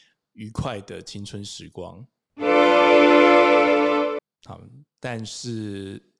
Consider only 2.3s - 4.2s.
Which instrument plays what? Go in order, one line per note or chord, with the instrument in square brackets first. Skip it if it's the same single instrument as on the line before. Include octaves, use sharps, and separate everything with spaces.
[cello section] D4 F4 A4 B4 D5